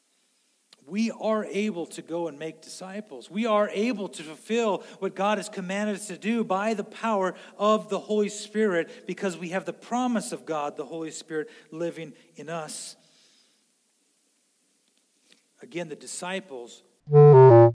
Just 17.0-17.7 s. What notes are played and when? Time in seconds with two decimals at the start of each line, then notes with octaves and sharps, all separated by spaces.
17.09 D3
17.34 C3
17.50 A#2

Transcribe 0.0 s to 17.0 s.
we are able to go and make disciples. We are able to fulfill what God has commanded us to do by the power of the Holy Spirit because we have the promise of God, the Holy Spirit, living in us. Again, the disciples